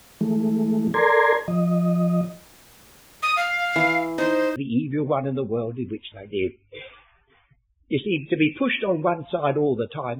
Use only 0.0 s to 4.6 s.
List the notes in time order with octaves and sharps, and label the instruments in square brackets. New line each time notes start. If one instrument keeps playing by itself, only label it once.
[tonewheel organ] E3 G#3 A3
A4 A#4 D5 A#5 C6 G#6
F3 D#5
[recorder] D#6
F5
[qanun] E3
[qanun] D#4 [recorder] C5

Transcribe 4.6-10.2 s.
the evil one in the world in which they live. You see, to be pushed on one side all the time